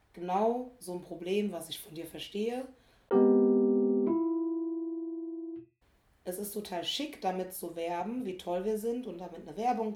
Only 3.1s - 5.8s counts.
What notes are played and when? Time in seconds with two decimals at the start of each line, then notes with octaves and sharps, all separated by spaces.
3.11 G#3 B3 C4 G4 A#4
4.07 E4 F4